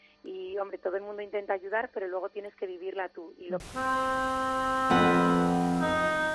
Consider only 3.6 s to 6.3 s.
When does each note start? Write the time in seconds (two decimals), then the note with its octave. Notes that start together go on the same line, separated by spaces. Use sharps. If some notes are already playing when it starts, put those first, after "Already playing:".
3.76 C4
4.90 F2 B4 F#5
5.81 D#4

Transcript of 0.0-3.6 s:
y hombre, todo el mundo intenta ayudar, pero luego tienes que vivirla tú y lo